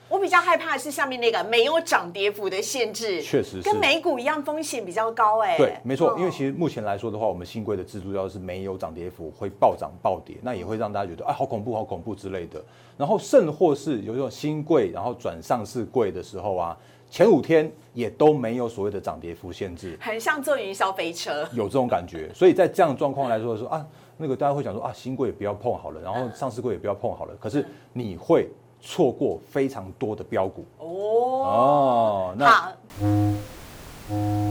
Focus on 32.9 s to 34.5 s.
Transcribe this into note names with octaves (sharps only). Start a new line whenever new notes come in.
G#2
G#2